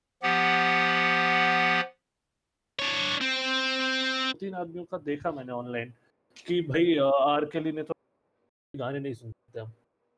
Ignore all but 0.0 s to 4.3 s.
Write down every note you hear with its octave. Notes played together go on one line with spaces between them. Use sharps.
F3 B3 G4 F#5
D4 C#5
C4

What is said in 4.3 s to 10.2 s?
तीन आदमियों का देखा मैंने ऑनलाइन कि भाई आर केली ने तो गाने नहीं सुनते हम।